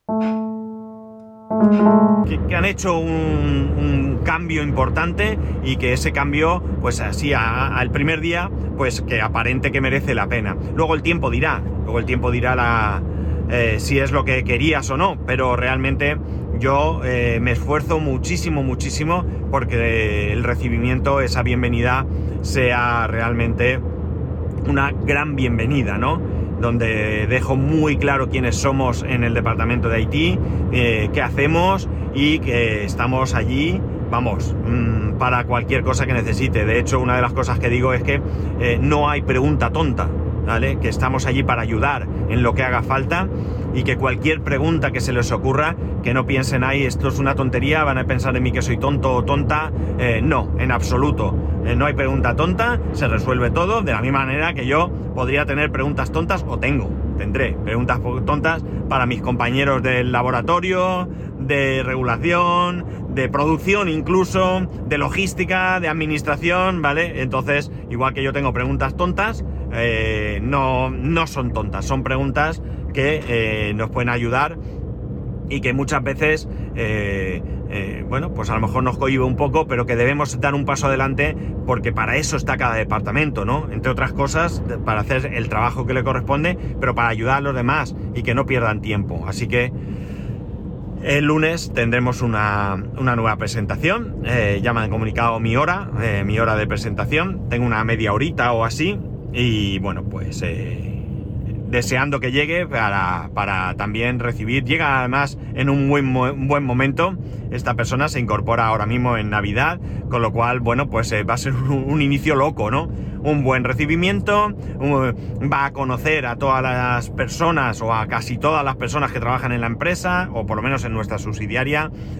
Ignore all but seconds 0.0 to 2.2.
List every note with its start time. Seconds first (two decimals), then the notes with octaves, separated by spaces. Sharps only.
0.09 A3
1.50 A3
1.60 G#3
1.79 G#3
1.86 A3